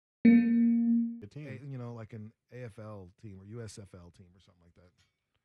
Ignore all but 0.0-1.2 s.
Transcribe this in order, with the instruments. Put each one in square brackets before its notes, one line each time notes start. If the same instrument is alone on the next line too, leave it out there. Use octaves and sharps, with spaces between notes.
[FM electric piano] A#3